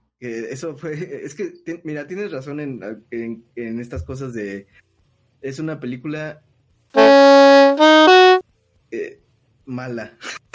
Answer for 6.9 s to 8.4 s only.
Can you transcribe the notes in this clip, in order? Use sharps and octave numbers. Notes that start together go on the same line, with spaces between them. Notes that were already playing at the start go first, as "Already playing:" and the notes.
A3 C#4
D#4
F#4